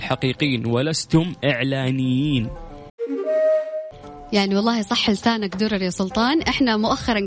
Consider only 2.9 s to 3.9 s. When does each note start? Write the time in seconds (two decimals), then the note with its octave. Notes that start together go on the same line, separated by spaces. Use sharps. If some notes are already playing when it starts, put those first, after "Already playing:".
2.99 A#4
3.08 C#4
3.17 G4
3.25 D#5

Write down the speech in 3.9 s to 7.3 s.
يعني والله صح لسانك درر يا سلطان. إحنا مؤخرا